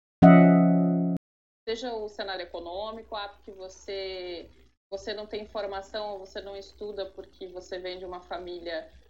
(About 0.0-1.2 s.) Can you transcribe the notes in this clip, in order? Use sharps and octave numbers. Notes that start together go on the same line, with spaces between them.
F3 C#4 D#5 E5 F#5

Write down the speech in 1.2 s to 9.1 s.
Seja o cenário econômico, ah, porque você, você não tem informação, você não estuda porque você vem de uma família